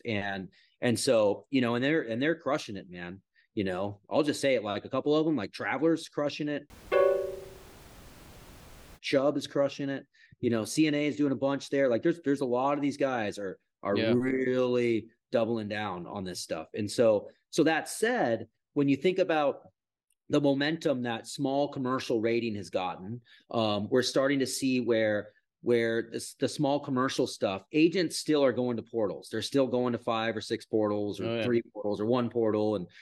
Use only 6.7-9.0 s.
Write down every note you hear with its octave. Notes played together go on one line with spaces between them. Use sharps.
F#4 G4 B4 C#5 D5